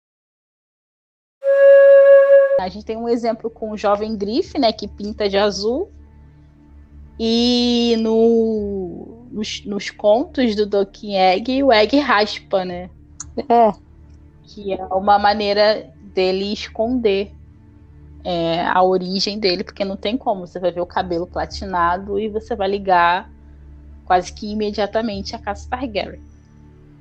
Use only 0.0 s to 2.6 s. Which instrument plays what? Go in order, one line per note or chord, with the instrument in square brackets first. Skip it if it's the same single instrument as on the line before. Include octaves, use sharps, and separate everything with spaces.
[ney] C#5